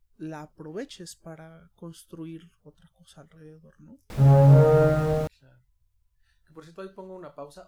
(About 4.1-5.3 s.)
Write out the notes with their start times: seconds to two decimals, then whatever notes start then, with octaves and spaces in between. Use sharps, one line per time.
4.18 C#3
4.49 D#3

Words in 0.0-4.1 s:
la aproveches para construir otra cosa alrededor, ¿no?